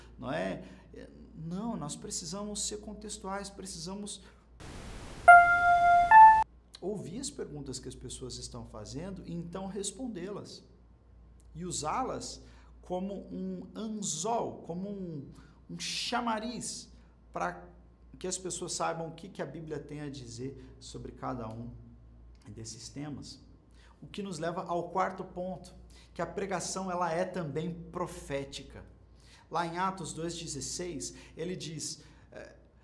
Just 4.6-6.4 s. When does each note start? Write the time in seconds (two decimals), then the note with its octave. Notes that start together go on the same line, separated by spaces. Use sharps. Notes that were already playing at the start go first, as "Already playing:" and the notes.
5.28 F5
6.11 A5